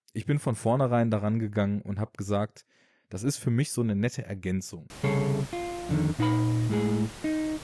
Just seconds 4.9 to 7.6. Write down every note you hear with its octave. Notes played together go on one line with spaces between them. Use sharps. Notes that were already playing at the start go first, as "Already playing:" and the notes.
C2 C#3 G3 G#4 A4 C#5
F4
F2 D3 D#3
A#2 D#4 B4 B5
A2 G#3 G#4
D#4